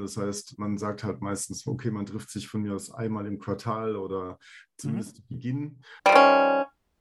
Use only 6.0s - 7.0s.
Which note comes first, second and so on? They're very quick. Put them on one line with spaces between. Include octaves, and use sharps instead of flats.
G3 F3 D#3 C#4